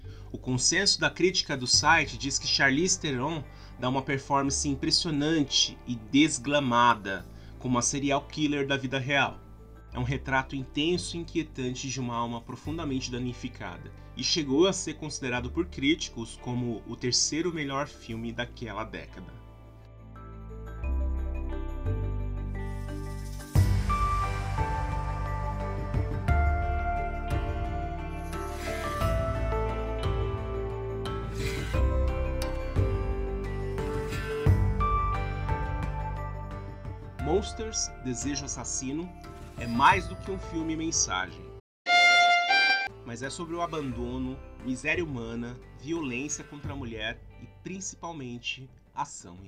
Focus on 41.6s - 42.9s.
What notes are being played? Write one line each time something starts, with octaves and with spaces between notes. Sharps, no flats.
F5
G5